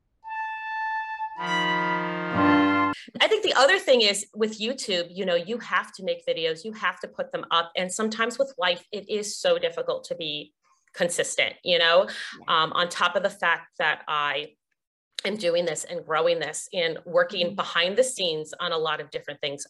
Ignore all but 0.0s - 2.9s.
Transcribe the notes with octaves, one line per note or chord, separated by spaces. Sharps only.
A5
D#3 F3 B5
G2 F4 A5 C6